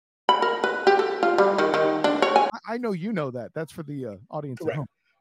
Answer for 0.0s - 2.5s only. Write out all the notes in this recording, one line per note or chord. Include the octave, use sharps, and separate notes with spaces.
B5
A#4
B4
G4
A4
F4
G3
D#3
D#3
D4
C#5
G#5